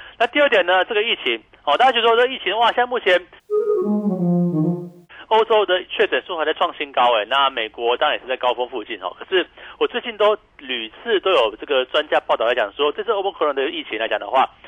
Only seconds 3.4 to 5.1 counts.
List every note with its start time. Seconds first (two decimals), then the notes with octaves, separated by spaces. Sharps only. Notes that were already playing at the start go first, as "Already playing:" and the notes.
3.50 G#4
3.58 A#4
3.67 G#4
3.75 F#4
3.83 G#3
4.00 G#3
4.08 F#3
4.17 F3
4.51 D#3
4.62 F3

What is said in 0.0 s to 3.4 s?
那第二点呢，这个疫情哦，大家就说这疫情哇，现在目前。